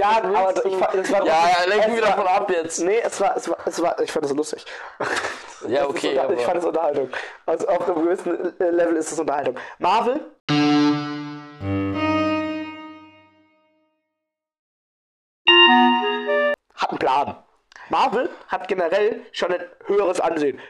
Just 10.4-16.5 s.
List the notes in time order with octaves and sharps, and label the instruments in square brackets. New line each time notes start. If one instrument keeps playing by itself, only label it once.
[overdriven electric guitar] D3
[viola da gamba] G2
D#4
[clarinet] F4 [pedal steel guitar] A#5
[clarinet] B3
G#4
D5